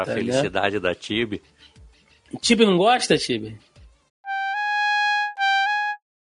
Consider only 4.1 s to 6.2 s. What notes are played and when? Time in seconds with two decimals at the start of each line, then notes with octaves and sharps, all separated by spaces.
4.26 G5
4.54 G#5
5.39 G5
5.66 G#5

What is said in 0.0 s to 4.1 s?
A né? felicidade né? da Tibi. Tibi não gosta, Tibi?